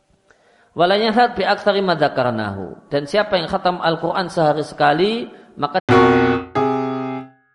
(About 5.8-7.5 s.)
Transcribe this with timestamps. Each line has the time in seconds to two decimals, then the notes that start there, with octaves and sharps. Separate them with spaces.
5.89 B1 F2 F#4 A#4 C#6
6.55 C3 G#4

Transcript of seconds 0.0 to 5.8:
Walayyahat bi aksari madzakarnahu. Dan siapa yang khatam Al-Quran sehari sekali, maka